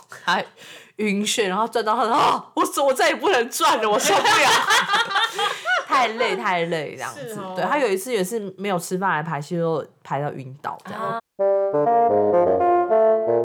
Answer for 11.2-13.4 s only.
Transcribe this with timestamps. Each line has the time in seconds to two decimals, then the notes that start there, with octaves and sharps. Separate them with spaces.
11.40 G3
11.74 D3
11.86 A#3
12.10 G#2
12.33 F3
12.46 F#2
12.60 F4
12.90 A3
13.27 A#2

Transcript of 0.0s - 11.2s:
他晕眩，然后转到他说：“哦，我手我再也不能转了，我受不了，太累太累这样子。哦。对他有一次也是没有吃饭来排戏，就排到晕倒这样。